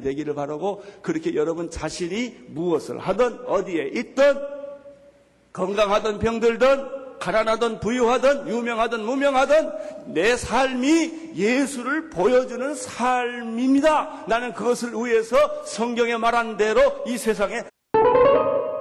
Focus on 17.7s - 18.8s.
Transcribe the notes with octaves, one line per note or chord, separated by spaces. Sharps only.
A4
B4
C5
C#5
D#5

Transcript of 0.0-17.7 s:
되기를 바라고 그렇게 여러분 자신이 무엇을 하든 어디에 있든 건강하든 병들든 가난하든 부유하든 유명하든 무명하든 내 삶이 예수를 보여주는 삶입니다. 나는 그것을 위해서 성경에 말한 대로 이 세상에